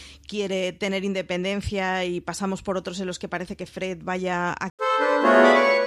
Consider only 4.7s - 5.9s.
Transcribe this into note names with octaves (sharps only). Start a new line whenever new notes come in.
A4 C5
D4 B4 C5
A3 B3 F4 F#4 G#4 C#5
D5 E5 B5 D6 D#6
B4 C#5 C#6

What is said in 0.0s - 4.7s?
quiere tener independencia y pasamos por otros en los que parece que Fred vaya a